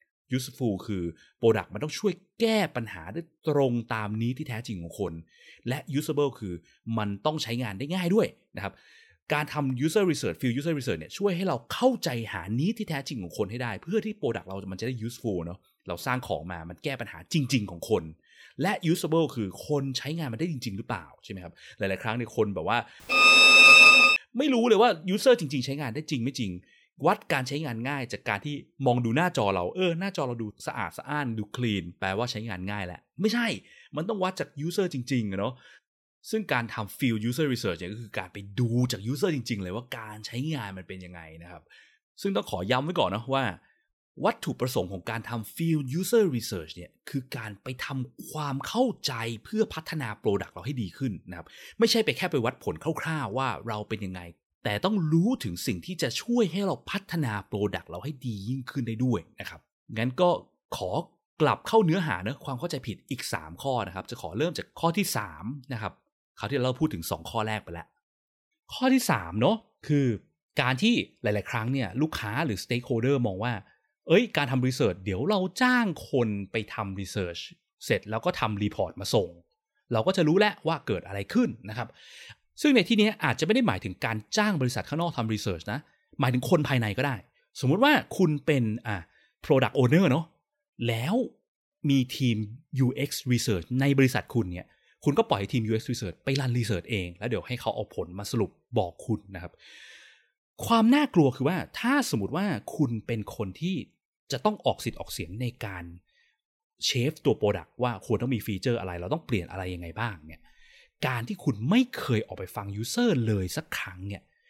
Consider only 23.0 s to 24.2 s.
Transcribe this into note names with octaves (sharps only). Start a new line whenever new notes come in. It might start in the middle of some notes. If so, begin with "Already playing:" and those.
D#6 E7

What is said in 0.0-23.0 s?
useful คือ โปรดักมันต้องช่วยแก้ปัญหาได้ตรงตามนี้ที่แท้จริงของคน และ usable คือ มันต้องใช้งานได้ง่ายด้วยนะครับ การทำ user research field user research เนี่ยช่วยให้เราเข้าใจหานี้ที่แท้จริงของคนให้ได้ เพื่อที่โปรดักเรามันจะได้ useful เนาะ เราสร้างของมามันแก้ปัญหาจริง ๆ ของคน และ usable คือคนใช้งานมันได้จริง ๆ หรือเปล่าใช่ไหมครับหลาย ๆ ครั้งในคนแบบว่า